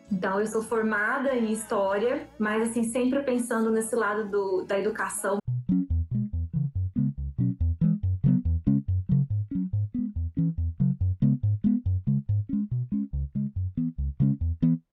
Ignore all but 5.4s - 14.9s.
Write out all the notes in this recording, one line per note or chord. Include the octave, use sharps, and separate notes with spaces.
B2
F#3 C#4
E2
B2 G#3
E2
C#3 E3
F#2
C#3 G#3 B3
C#2
B2 F#3 C#4
E2
E3 G#3
F#2
C#3 F#3 B3
E2
C#3 G#3 C#4
F#2
C#3 F#3
G#2
F#3 C#4
G#2
G#3 B3
E2
E3 C#4
E2
C#3 F#3
F#2
C#3 G#3 B3
G#2
G#3 B3
F#2
C#3 G#3
G#2
G#3 C#4
B2
G#3 C#4
C#2
C#3 G#3
F#2
E3 B3
C#2
C#3 G#3 C#4
E2
E3 B3